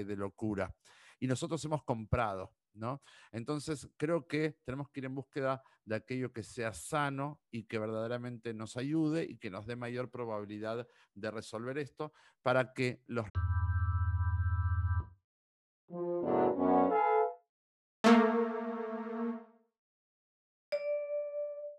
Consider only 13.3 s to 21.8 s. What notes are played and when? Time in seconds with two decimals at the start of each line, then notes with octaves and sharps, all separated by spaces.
13.35 E2 G2
15.91 F3
16.22 F#2 A2 C#3 F#3 B3 D4
16.56 F#2 B3 C#4 D4
16.90 A4 B4 F5 G#5
18.04 A3 A#3
20.72 D5